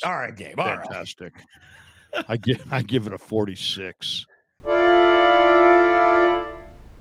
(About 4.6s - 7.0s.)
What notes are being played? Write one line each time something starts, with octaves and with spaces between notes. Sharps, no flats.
E4 F4 A4 D5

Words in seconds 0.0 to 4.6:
All right, Gabe. Fantastic. I give I give it a forty six.